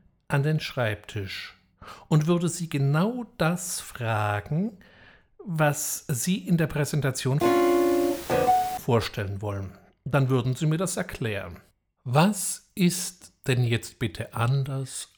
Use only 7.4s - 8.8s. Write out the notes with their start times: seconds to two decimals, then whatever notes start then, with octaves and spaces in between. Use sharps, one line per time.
7.41 C#4 D4 F4
8.30 F2 D3 B3
8.47 F#5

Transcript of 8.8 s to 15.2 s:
vorstellen wollen. Dann würden Sie mir das erklären. Was ist denn jetzt bitte anders